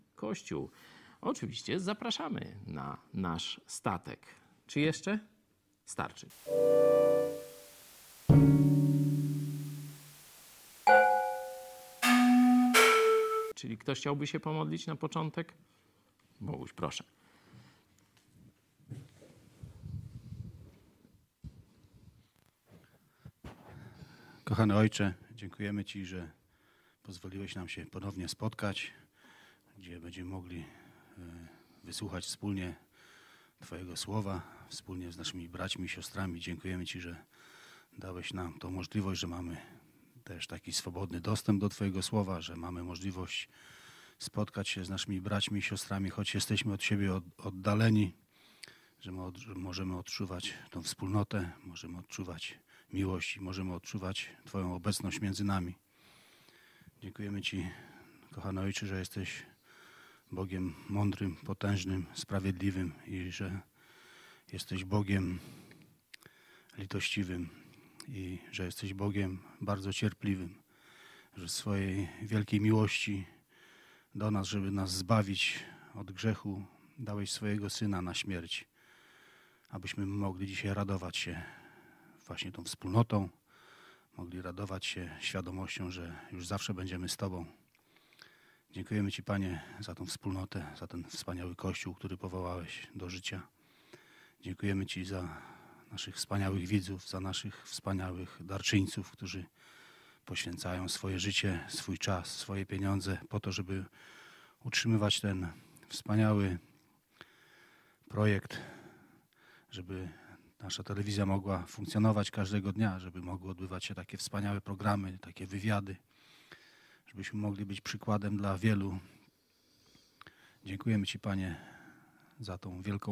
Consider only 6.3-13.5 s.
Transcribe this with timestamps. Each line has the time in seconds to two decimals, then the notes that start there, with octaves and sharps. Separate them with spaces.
6.47 F2 D3 B4 D5
8.29 D3 F#3 A#3 C#4
10.87 C5 F#5 G#5
12.03 B3
12.74 A4